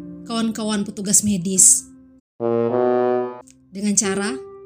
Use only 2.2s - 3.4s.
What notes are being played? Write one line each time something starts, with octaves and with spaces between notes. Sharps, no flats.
A#2
B2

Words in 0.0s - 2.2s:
kawan-kawan petugas medis